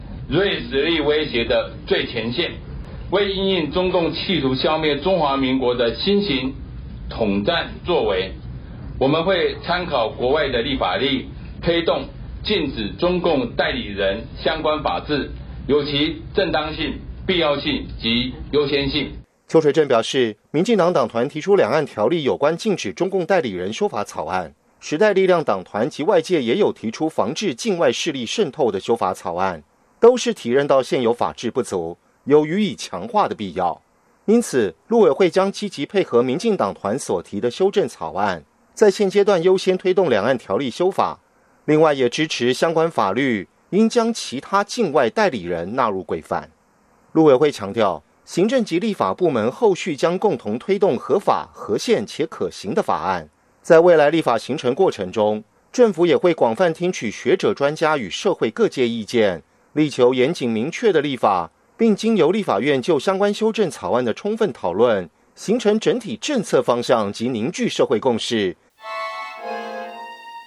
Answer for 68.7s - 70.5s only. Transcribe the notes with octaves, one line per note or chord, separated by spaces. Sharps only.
E5 F#5 A5 C6 C#6 E6
A3 A#3 F4 G#4 C5 G#5
A#5